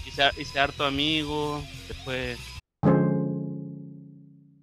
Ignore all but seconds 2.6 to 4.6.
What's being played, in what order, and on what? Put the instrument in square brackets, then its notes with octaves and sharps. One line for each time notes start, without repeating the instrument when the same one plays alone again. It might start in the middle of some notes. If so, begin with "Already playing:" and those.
[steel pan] D3 F3 G#3 C#4 C5